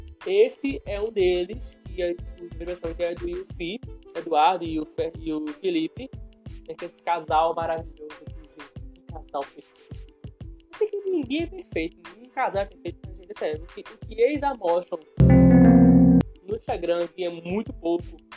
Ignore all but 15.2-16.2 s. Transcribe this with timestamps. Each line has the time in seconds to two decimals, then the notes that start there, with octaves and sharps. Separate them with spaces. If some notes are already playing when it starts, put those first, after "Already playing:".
Already playing: C#2 C3 F3
15.30 C4
15.51 B3
15.65 A#3